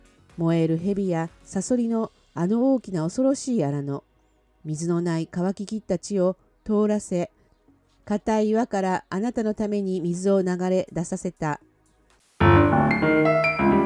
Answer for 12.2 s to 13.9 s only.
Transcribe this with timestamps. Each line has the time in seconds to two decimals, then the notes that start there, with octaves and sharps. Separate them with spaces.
12.40 G1
12.56 D4
12.72 D1
12.91 C7
13.02 D#3
13.25 E5
13.44 D7
13.59 C#2
13.71 G3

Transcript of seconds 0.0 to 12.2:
燃える蛇やサソリのあの大きな恐ろしい荒野、水のない乾ききった地を通らせ、硬い岩からあなたのために水を流れ出させた。